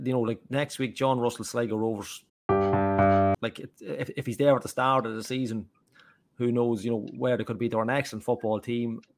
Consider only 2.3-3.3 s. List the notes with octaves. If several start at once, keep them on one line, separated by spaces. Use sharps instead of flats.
G2 G4
G2
G2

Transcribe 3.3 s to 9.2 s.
Like it, if if he's there at the start of the season, who knows? You know where they could be. They're an excellent football team.